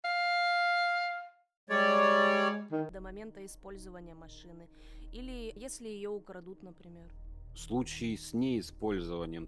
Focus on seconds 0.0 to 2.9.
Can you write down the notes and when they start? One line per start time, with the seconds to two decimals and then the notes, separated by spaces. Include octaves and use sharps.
0.05 F5
1.70 G3 G#3 C#5 D5
2.72 D#3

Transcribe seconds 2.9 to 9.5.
до момента использования машины? Или если ее украдут, например? Случаи с неиспользованием